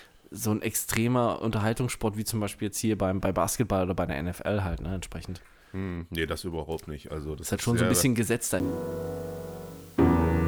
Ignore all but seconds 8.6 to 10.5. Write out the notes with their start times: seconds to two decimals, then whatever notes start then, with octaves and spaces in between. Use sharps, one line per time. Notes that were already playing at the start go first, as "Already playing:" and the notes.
Already playing: F#1 F#2 E3 B3 F#4
9.98 F#1 E2 C#3